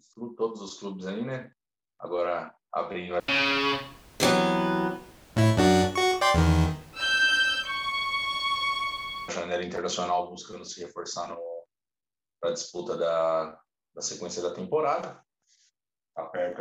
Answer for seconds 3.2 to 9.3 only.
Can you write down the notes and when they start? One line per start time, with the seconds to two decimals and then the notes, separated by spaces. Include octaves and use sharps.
3.29 C#3
4.20 C3 E3 F#3 B3
5.36 A2 E4
5.57 F#2 D4 F#4
5.95 F#4 C#6
6.21 D5 G5 C6
6.34 E2 D#3
6.96 E6 G6
7.68 C#6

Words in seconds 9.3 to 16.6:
janela internacional, buscando se reforçar para a disputa da, da sequência da temporada. Tá perto